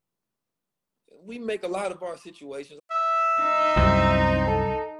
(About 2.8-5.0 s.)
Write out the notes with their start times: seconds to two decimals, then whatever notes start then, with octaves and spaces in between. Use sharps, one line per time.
2.91 E5
3.42 D#4
3.76 C2 F#2 C4
4.47 A4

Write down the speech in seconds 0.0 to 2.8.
We make a lot of our situations.